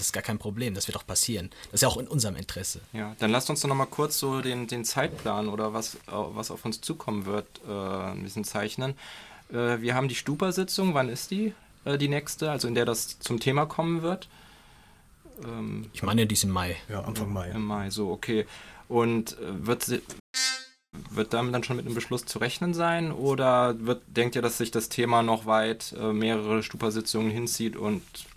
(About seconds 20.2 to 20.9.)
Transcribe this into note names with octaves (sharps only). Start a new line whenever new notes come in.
C4